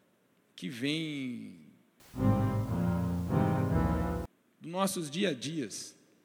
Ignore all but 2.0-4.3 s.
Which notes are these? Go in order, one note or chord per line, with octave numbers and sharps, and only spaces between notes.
G#1 A2 C3 G3 C4
F2 A#2
G#2 C3 D#3 E3 G3 A3
A#1 D#2 E3 F3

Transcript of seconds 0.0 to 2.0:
que vem